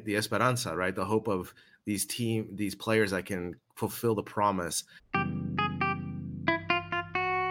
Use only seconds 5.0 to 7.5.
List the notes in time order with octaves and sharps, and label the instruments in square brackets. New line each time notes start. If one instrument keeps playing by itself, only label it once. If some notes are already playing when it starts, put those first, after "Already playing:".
[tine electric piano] F#2 C#3 E3 G3 B3 [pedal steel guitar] G4
[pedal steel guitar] G#4
G4
[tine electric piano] A1 G2 E3 [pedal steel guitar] E4
[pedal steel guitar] F4
F4
F#4